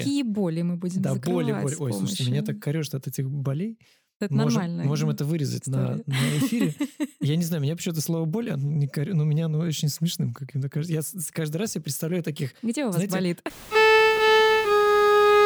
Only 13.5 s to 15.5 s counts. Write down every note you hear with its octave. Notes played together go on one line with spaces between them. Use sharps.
A4
A4
G#4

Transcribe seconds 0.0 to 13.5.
Какие боли мы будем да, закрывать боли, боли. Ой, слушайте, меня так корежит от этих болей. Это можем, нормально. Можем это вырезать на, на эфире. Я не знаю, меня почему-то слово боль, оно не, ну, меня оно очень смешным каким-то кажется. Я каждый раз я представляю таких Где у вас знаете, болит?